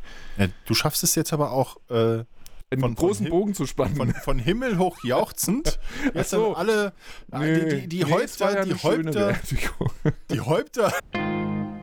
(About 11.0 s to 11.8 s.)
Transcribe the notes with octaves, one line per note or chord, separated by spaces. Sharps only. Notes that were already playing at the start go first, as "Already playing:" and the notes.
G#2 D#3 F4